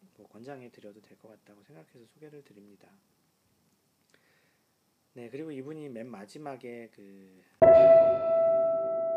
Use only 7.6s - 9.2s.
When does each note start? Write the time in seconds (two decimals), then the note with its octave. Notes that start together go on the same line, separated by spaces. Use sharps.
7.62 E5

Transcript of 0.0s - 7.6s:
뭐 권장해 드려도 될 것 같다고 생각해서 소개를 드립니다. 네, 그리고 이분이 맨 마지막에 그